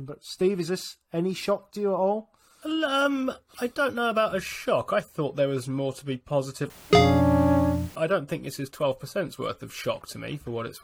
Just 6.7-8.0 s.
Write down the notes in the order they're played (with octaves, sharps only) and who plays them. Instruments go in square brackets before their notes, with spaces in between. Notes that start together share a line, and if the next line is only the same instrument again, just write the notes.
[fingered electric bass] F2 B2 F3 [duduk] C#4 [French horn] D4 [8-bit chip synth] G#4 F5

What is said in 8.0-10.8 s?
I don't think this is twelve percent's worth of shock to me, for what it's